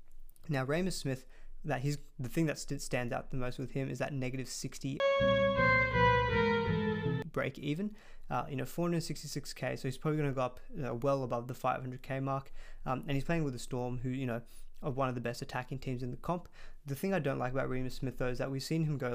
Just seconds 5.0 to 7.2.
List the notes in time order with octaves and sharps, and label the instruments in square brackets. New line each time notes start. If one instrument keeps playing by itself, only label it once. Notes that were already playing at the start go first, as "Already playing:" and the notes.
Already playing: [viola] C#5
[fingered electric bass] B1 A#2 G3 C4
[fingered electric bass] C2 A#2 F3 A#3 [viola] C5
[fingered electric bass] C2 A#2 F3 A#3 [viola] B4
[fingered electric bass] G#2 E3 G#3 [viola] A#4
[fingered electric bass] G#2 E3 G#3 [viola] A4
[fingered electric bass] C3 E3